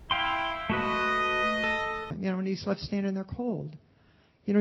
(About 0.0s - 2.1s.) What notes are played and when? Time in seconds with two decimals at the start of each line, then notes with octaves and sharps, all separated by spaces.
0.11 E4 F5 G5 C6
0.70 A3 F#4 B4 D#5
1.64 A4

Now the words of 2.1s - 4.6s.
it. You know, and he's left standing there cold. You know,